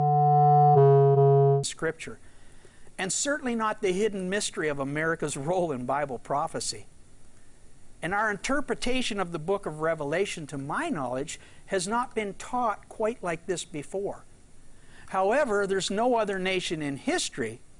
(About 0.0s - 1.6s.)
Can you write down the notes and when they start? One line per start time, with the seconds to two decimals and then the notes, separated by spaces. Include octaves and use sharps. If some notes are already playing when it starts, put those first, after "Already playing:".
Already playing: D3
0.76 C#3
1.16 C#3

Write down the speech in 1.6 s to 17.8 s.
Scripture, and certainly not the hidden mystery of America's role in Bible prophecy. And our interpretation of the book of Revelation, to my knowledge, has not been taught quite like this before. However, there's no other nation in history